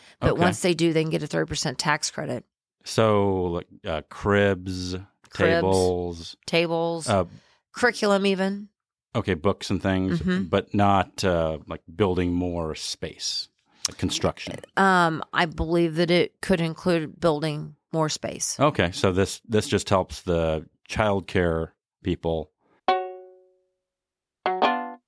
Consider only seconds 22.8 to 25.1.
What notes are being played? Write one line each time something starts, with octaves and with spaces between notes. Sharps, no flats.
F#4 C#5
F#3
B3 D4 F4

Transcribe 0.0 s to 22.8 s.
But Okay. once they do, they can get a 30% tax credit. So, like uh, cribs, Cribs. tables, Tables, uh, curriculum, even. okay, books and things, Mhm. but not uh, like building more space, like construction. Um, I believe that it could include building more space. Okay, so this this just helps the childcare people